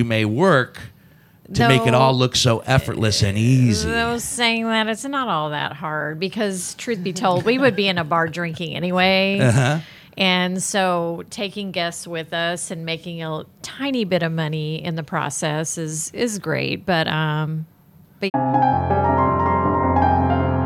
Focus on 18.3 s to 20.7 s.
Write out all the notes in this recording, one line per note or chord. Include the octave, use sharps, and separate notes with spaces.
C3 G#5
C3 G#5
G5
F2
G3 G#5
C3 A#5
C6
F2
A#5
G3 C6
G1
A#5
F2
G#5
C3 G5
C3
F5
C3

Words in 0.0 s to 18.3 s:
may work to make it all look so effortless and easy. I was saying that it's not all that hard because, truth be told, we would be in a bar drinking anyway. Uh-huh. And so, taking guests with us and making a tiny bit of money in the process is is great. But um, but